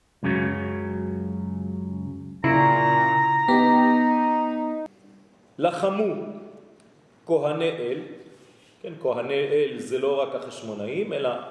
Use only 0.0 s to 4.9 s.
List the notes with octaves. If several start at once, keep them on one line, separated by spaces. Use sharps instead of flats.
C#2 F#2 C#3 F#3
A#2 C#3 E4 A#5
B3 D#4 G4